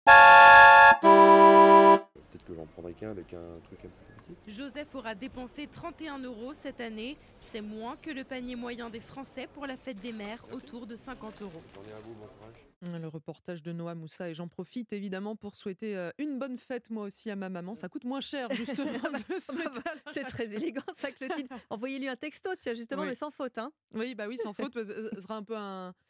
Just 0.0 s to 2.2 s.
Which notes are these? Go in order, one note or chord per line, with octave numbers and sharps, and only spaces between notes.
C#5 F5 G#5 A5
G3 E4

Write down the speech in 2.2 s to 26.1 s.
Peut-être que j'en prendrai qu'un avec un truc un peu petit. Joseph aura dépensé 31 euros cette année. C'est moins que le panier moyen des Français pour la fête des mères, autour de 50 euros. J'en ai à vous, bon courage. Le reportage de Noah Moussa et j'en profite évidemment pour souhaiter euh, une bonne fête moi aussi à ma maman. Ça coûte moins cher justement de souhaiter. C'est très élégant ça Clotilde. Envoyez-lui un texto tiens justement Oui. mais sans faute hein. Oui bah oui sans faute. Ce sera un peu un